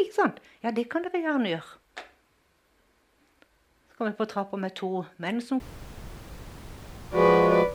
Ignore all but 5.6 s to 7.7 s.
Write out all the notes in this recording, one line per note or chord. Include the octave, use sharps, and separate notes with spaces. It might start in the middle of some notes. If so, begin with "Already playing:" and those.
F3 G#3 F#4 B4 D5